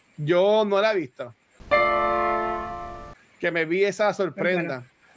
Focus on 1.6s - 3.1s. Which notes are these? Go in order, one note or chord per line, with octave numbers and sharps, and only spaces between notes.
A3 F4 D5 C7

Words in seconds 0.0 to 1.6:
yo no la he visto.